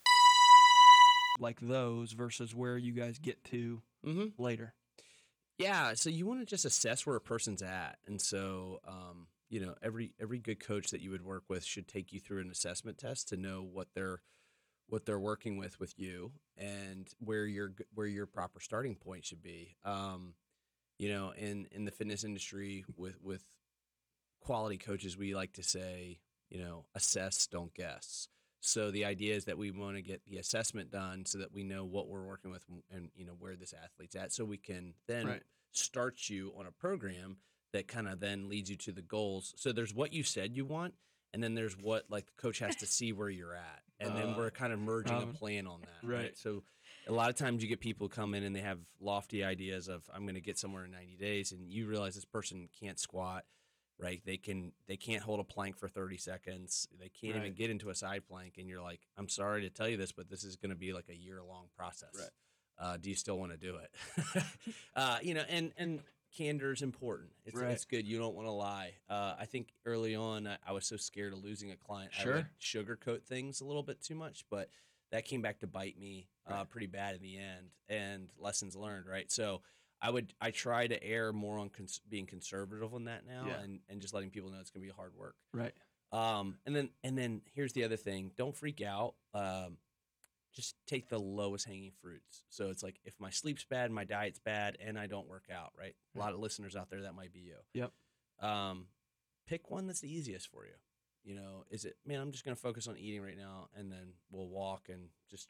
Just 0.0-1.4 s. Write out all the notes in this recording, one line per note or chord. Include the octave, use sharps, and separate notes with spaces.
B5